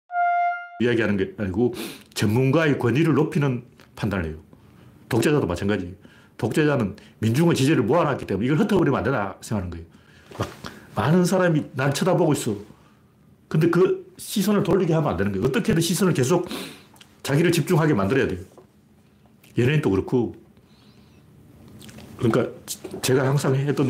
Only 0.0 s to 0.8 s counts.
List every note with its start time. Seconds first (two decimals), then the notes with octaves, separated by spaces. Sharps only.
0.12 F5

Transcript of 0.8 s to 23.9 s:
이야기하는 게 아니고 전문가의 권위를 높이는 판단을 해요. 독재자도 마찬가지. 독재자는 민중의 지지를 모아놨기 때문에 이걸 흩어버리면 안 되나 생각하는 거예요. 막 많은 사람이 날 쳐다보고 있어. 근데 그 시선을 돌리게 하면 안 되는 거예요. 어떻게든 시선을 계속 자기를 집중하게 만들어야 돼요. 연예인도 그렇고 그러니까 제가 항상 했던